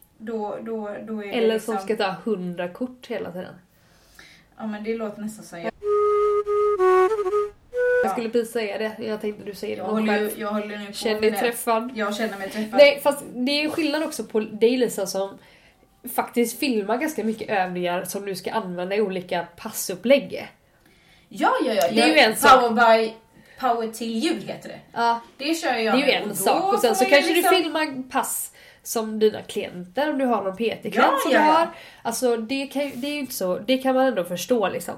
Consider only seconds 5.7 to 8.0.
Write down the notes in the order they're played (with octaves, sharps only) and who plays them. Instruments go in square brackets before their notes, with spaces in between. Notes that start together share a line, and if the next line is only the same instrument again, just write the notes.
[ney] G#4
G#4
F#4
A4
G#4
F#4
G#4
B4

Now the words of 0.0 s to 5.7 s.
då, då, då är det Eller liksom... som ska ta 100 kort hela tiden. Ja men det låter nästan som jag.